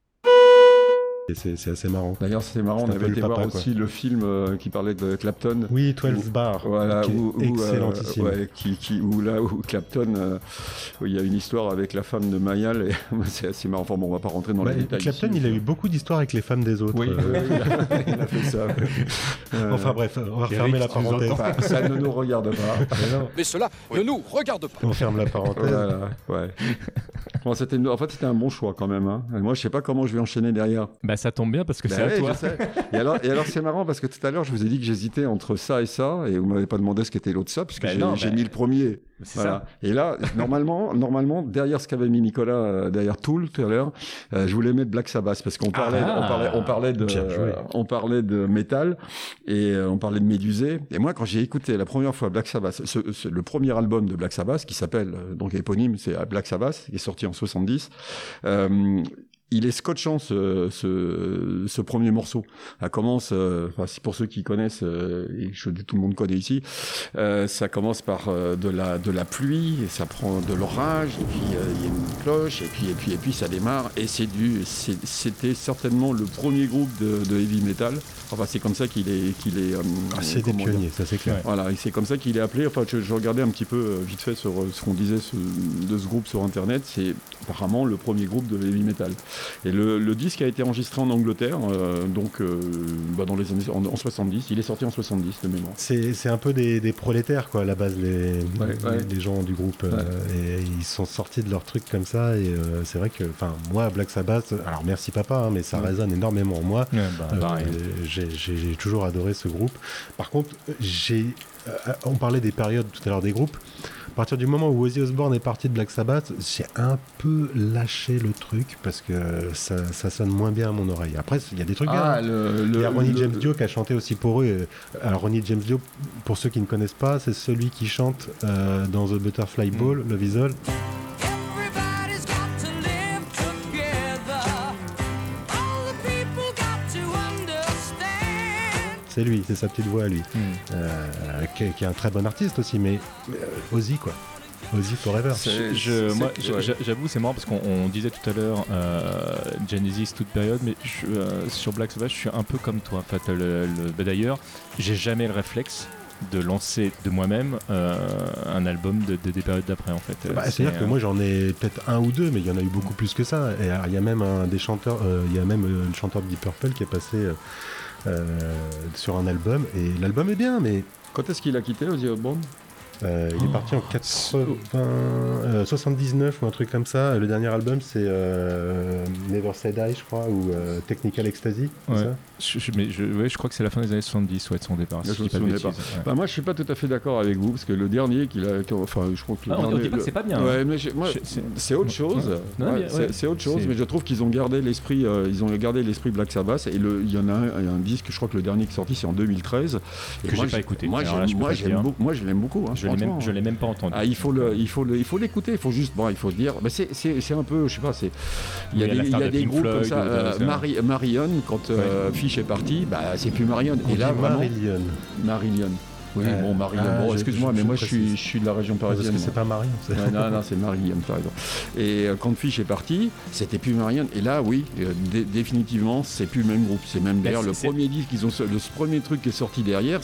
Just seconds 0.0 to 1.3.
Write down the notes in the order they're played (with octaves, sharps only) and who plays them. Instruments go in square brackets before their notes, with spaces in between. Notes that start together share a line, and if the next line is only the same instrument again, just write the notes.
[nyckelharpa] B4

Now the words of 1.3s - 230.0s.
Et c'est c'est assez marrant. D'ailleurs, c'est marrant, C'est on avait été papa, voir quoi. aussi le film qui parlait de Clapton. Oui, 12 Où- Bar, Voilà, qui est où, où, euh, ouais, qui, qui, où là, où Clapton, euh, où il y a une histoire avec la femme de Mayall, et c'est assez marrant. Enfin bon, on va pas rentrer dans Bah, les détails. Clapton, ici. il a eu beaucoup d'histoires avec les femmes des autres. Oui, euh. oui, il, a, il a fait ça. Euh, Enfin bref, on va refermer la parenthèse. Ça ne nous regarde pas. Mais cela ne nous regarde pas. On ferme la parenthèse. Voilà, ouais. Bon, c'était une- en fait, c'était un bon choix quand même. Hein. Moi, je sais pas comment je vais enchaîner derrière. Bah ça tombe bien parce que Bah c'est à ouais, toi. je sais. Et alors, et alors c'est marrant parce que tout à l'heure, je vous ai dit que j'hésitais entre ça et ça, et vous m'avez pas demandé ce qu'était l'autre ça, puisque Bah j'ai bah, mis le premier. ça. Et là, normalement, normalement, derrière ce qu'avait mis Nicolas, euh, derrière Tool tout à l'heure, euh, je voulais mettre Black Sabbath parce qu'on parlait, Ah. on parlait, on parlait de, euh, on parlait de métal et on parlait de Médusé. Et moi, quand j'ai écouté la première fois Black Sabbath, ce, ce- le premier album de Black Sabbath qui s'appelle donc éponyme, c'est Black Sabbath, qui est sorti en 70. Il est scotchant ce, ce, ce premier morceau. Ça commence, euh, enfin, si pour ceux qui connaissent, euh, et je, tout le monde connaît ici, euh, ça commence par euh, de la de la pluie, et ça prend de l'orage, et puis euh, il y a une cloche, et puis et puis et puis ça démarre, et c'est du, c'était certainement le premier groupe de, de heavy metal. Enfin, c'est comme ça qu'il est qu'il est. euh, Ah, c'est des pionniers, ça c'est clair. voilà, et c'est comme ça qu'il est appelé. Enfin, je, je regardais un petit peu vite fait sur ce qu'on disait ce- de ce groupe sur Internet. C'est apparemment le premier groupe de heavy metal. Et le, le disque a été enregistré en Angleterre, euh, donc euh, bah, dans les années en, en 70. Il est sorti en 70 de mémoire. C'est c'est un peu des, des prolétaires quoi à la base les, Ouais, ouais. les gens du groupe euh, et ils sont sortis de leur truc comme ça et euh, c'est vrai que enfin moi Black Sabbath alors merci papa hein, mais ça résonne énormément en moi Ouais, bah, Euh, j'ai j'ai- j'ai toujours adoré ce groupe par contre j'ai euh, on parlait des périodes tout à l'heure des groupes à partir du moment où Ozzy Osbourne est parti de Black Sabbath j'ai un peu lâché le truc parce que ça, ça sonne moins bien à mon oreille après il y a des trucs Ah, hein. le, il y a Ronnie le- James Dio qui a chanté aussi pour eux. Alors Ronnie James Dio, pour ceux qui ne connaissent pas, c'est celui qui chante euh, dans The Butterfly Ball, le visual. C'est lui, c'est sa petite voix à lui. Euh, qui, est, qui est un très bon artiste aussi, mais euh, Ozzy quoi. Ozzy Forever. Je, moi, j'avoue, c'est marrant parce qu'on on disait tout à l'heure euh, Genesis toute période, mais je, euh, sur Black Sabbath, je suis un peu comme toi. En fait, le, le- bah, d'ailleurs, j'ai jamais le réflexe de lancer de moi-même euh, un album de, de- des périodes d'après. En fait, Bah, C'est, C'est-à-dire que moi j'en ai peut-être un ou deux, mais il y en a eu beaucoup plus que ça. Et il y a même un des chanteurs, euh, il y a même euh, le chanteur de Deep Purple qui est passé sur un album. Et l'album est bien, mais Quand est-ce qu'il a quitté Ozzy Osbourne? Euh, il est parti en 80, euh, 79 ou un truc comme ça. Le dernier album, c'est euh, Never Say Die, je crois, ou euh, Technical Ecstasy. c'est ouais. ça? Je, je- mais je, ouais, je crois que c'est la fin des années 70, ouais, de son départ. si Je pas de ouais. Bah, moi, je suis pas tout à fait d'accord avec vous parce que le dernier qu'il a, enfin, je crois que Ah, on- on dit pas que c'est pas bien, Ouais, hein. c'est- autre chose. C'est autre chose, mais je trouve qu'ils ont gardé l'esprit, euh, ils ont gardé l'esprit Black Sabbath. Et il y en a un, il y a un disque, je crois que le dernier qui est sorti, c'est en 2013. Et Que moi, j'ai pas écouté. Moi, j'aime- je beaucoup. Moi, l'aime beaucoup. hein, Je l'ai même, franchement. je l'ai même pas entendu. Ah, il faut le, il faut le, il faut l'écouter. Il faut juste, bon, il faut dire. bah, c'est, c'est, c'est un peu, je sais pas, c'est. Il y a Oui, des, la il y star a de des Pink groupes comme ça. euh. Mari- Marion, quand euh, Fish est parti, bah, c'est plus Marion. On Et là, vraiment, Marillion. Marillion. Oui, Euh, bon, Marianne. ah, bon, excuse-moi, mais moi, je suis, je suis de la région Parce parisienne. que c'est pas c'est- Ouais, non, non, c'est Marianne, t'as raison. Et euh, quand Fish est parti, c'était plus Marianne. Et là, oui, euh, dé- définitivement, c'est plus le même groupe. C'est même d'ailleurs le premier disque qu'ils ont, le premier truc qui est sorti derrière,